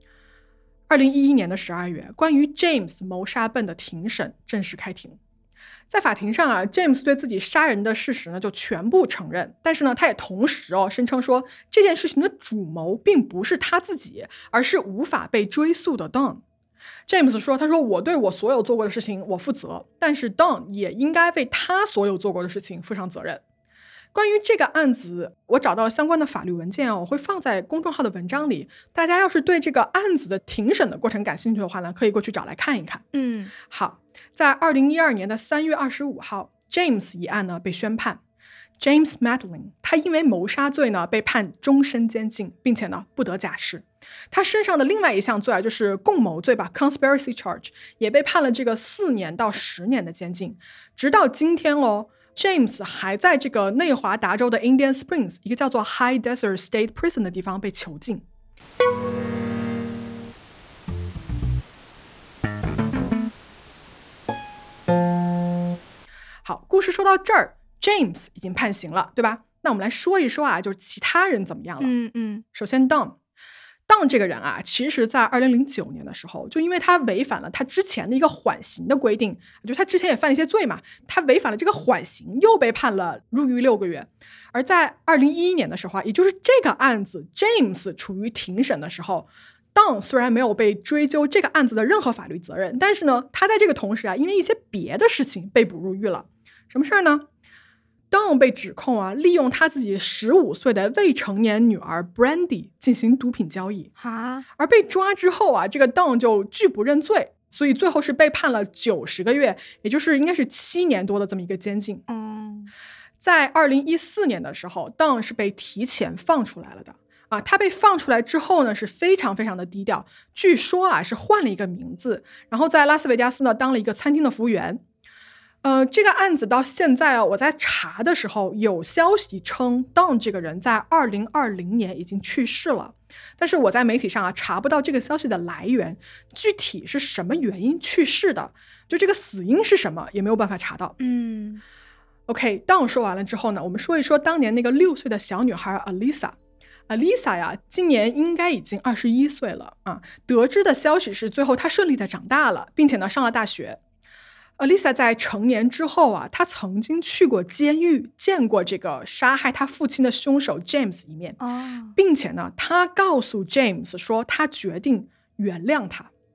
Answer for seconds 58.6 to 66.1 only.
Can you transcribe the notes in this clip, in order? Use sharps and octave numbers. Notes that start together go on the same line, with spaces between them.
G2 A#2 D#3 B4 C#6
F2
E3
A#1
B1
G#2
G#1 D2
A2 D3 A3
F1 B1 C4
A3 B3
G#5
F3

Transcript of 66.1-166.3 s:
好，故事说到这儿，James 已经判刑了，对吧？那我们来说一说啊，就是其他人怎么样了。嗯嗯首先，Don。Don 这个人啊，其实在二零零九年的时候，就因为他违反了他之前的一个缓刑的规定，就他之前也犯了一些罪嘛，他违反了这个缓刑，又被判了入狱六个月。而在二零一一年的时候啊，也就是这个案子 James 处于庭审的时候，Don 虽然没有被追究这个案子的任何法律责任，但是呢，他在这个同时啊，因为一些别的事情被捕入狱了。什么事儿呢？Don 被指控啊，利用他自己十五岁的未成年女儿 Brandy 进行毒品交易，哈，而被抓之后啊，这个 Don 就拒不认罪，所以最后是被判了九十个月，也就是应该是七年多的这么一个监禁。嗯 在二零一四年的时候，Don 是被提前放出来了的 啊。他被放出来之后呢，是非常非常的低调，据说啊是换了一个名字，然后在拉斯维加斯呢当了一个餐厅的服务员。呃，这个案子到现在啊，我在查的时候有消息称，Don 这个人在二零二零年已经去世了，但是我在媒体上啊查不到这个消息的来源，具体是什么原因去世的，就这个死因是什么也没有办法查到。嗯 OK，Don 说完了之后呢，我们说一说当年那个六岁的小女孩 Alisa。Alisa 呀，今年应该已经二十一岁了啊。得知的消息是，最后她顺利的长大了，并且呢上了大学。Alisa 在成年之后啊，她曾经去过监狱，见过这个杀害她父亲的凶手 James 一面，哦，并且呢，她告诉 James 说，她决定原谅他。